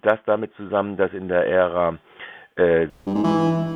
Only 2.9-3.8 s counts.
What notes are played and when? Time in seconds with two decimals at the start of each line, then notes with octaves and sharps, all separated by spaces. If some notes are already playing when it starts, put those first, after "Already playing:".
3.06 G2
3.15 G#2
3.24 E3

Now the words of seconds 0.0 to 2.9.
das damit zusammen, dass in der Ära äh,